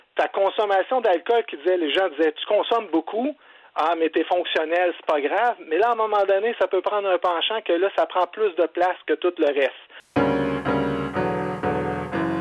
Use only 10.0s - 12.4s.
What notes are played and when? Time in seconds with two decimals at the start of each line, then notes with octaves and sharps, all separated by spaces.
10.16 D2 C#3 G3 A#3 C#4
10.65 D2 C#3 G3 A#3 C#4
11.13 E1 E2 D3 F#3
11.63 E1 E2 D3 F#3
12.12 F#1 F#2 E3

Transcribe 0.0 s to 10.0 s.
ta consommation d'alcool qui disait, les gens disaient, tu consommes beaucoup, ah, mais t'es fonctionnel, c'est pas grave. Mais là, à un moment donné, ça peut prendre un penchant que là, ça prend plus de place que tout le reste.